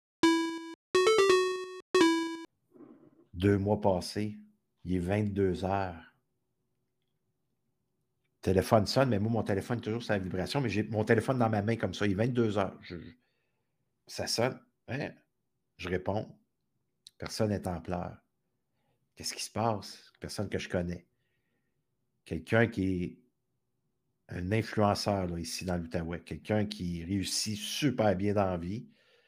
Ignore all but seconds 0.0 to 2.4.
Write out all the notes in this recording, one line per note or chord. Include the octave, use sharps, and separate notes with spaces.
E4
F#4
A4
G4
F#4
F#4
E4